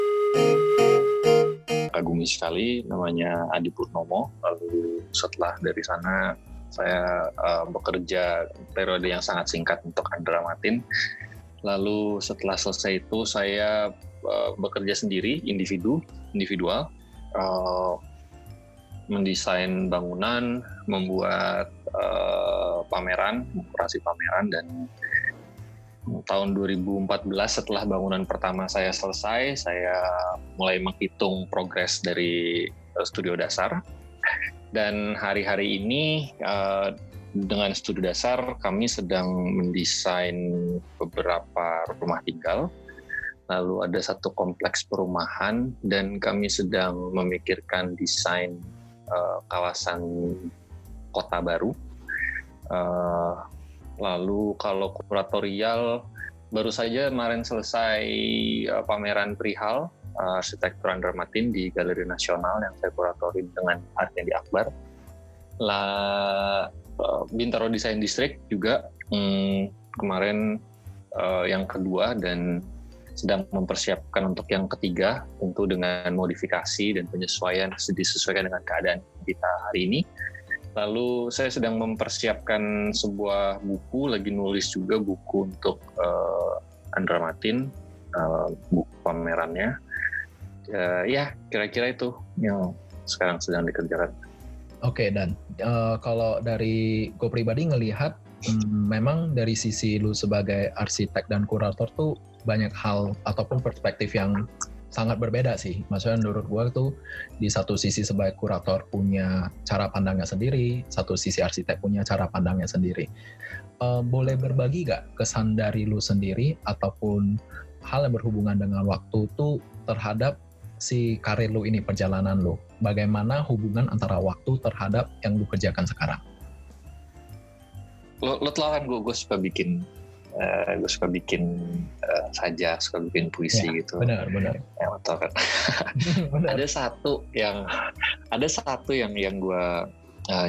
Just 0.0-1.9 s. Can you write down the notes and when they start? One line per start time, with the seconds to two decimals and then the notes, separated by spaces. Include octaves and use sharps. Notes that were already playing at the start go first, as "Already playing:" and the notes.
Already playing: G#4
0.34 C3 D#3 A#3 D#4
0.78 C#3 F#3 A#3 C#4
1.24 D#3 A#3 F4
1.68 D#3 A#3 D#4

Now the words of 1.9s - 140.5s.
kagumi sekali namanya Adi Purnomo. Lalu setelah dari sana saya uh, bekerja periode yang sangat singkat untuk Andra Matin. Lalu setelah selesai itu saya uh, bekerja sendiri individu individual uh, mendesain bangunan, membuat uh, pameran, operasi pameran dan tahun 2014 setelah bangunan pertama saya selesai, saya mulai menghitung progres dari uh, studio dasar. Dan hari-hari ini uh, dengan studi dasar kami sedang mendesain beberapa rumah tinggal. Lalu ada satu kompleks perumahan dan kami sedang memikirkan desain uh, kawasan kota baru. Lalu kalau kuratorial baru saja kemarin selesai uh, pameran perihal uh, arsitektur Andra Matin di Galeri Nasional yang saya kuratori dengan Artendi Akbar. La uh, Bintaro Design District juga um, kemarin uh, yang kedua dan sedang mempersiapkan untuk yang ketiga tentu dengan modifikasi dan penyesuaian disesuaikan dengan keadaan kita hari ini Lalu saya sedang mempersiapkan sebuah buku, lagi nulis juga buku untuk uh, Andra Martin, uh, buku pamerannya. Uh, ya, kira-kira itu yang sekarang sedang dikerjakan. Oke, okay, dan uh, kalau dari gue pribadi ngelihat, hmm, memang dari sisi lu sebagai arsitek dan kurator tuh banyak hal ataupun perspektif yang sangat berbeda sih. Maksudnya menurut gue tuh di satu sisi sebagai kurator punya cara pandangnya sendiri, satu sisi arsitek punya cara pandangnya sendiri. Uh, boleh berbagi gak kesan dari lu sendiri ataupun hal yang berhubungan dengan waktu tuh terhadap si karir lu ini, perjalanan lu? Bagaimana hubungan antara waktu terhadap yang lu kerjakan sekarang? Lo, lo kan gue, gue suka bikin uh, eh, gue suka bikin uh, saja suka bikin puisi ya, gitu. benar benar. Ya kan ada satu yang ada satu yang yang gue uh,